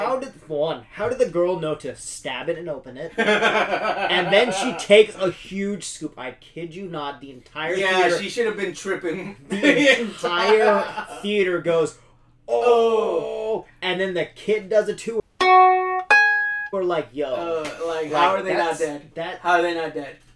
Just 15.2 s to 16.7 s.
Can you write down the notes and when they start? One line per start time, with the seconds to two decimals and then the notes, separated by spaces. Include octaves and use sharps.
15.41 F#4
16.11 G#5